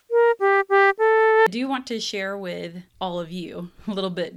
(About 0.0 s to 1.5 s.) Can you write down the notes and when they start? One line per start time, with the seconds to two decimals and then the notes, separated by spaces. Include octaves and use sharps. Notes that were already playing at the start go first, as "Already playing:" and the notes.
0.11 A#4
0.40 G4
0.70 G4
0.99 A4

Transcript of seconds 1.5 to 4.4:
do want to share with all of you a little bit